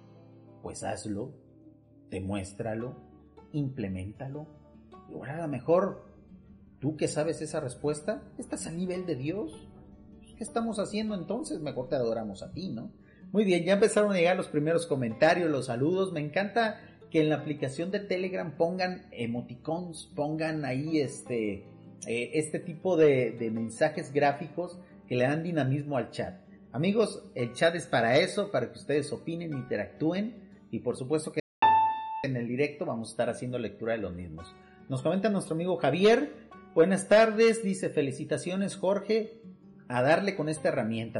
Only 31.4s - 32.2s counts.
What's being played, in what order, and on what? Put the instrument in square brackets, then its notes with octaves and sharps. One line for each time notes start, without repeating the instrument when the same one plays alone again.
[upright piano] A5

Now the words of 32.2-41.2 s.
en el directo vamos a estar haciendo lectura de los mismos. Nos comenta nuestro amigo Javier, buenas tardes, dice felicitaciones Jorge, a darle con esta herramienta.